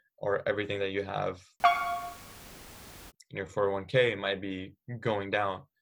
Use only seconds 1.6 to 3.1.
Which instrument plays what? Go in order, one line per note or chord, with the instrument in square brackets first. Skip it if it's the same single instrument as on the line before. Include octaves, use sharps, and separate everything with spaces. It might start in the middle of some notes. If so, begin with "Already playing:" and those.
[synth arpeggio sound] F5 C#6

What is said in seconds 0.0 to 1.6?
or everything that you have